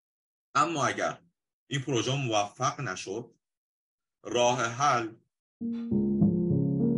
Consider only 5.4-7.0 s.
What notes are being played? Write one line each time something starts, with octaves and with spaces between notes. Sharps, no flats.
A#3
C#2
F3
C#3
A#3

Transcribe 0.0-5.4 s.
اما اگر این پروژه موفق نشد راه حل